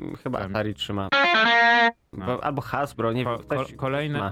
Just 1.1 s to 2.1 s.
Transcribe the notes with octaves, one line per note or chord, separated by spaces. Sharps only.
C#4
F4
A3
A#3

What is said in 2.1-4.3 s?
No. Bo, albo Hasbro, nie Ko- wiem. Ko- kolejne, ma.